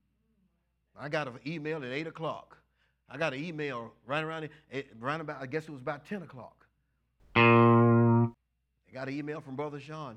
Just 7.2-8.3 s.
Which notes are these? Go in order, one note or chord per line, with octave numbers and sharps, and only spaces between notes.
A#2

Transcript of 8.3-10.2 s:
I got an email from Brother Sean.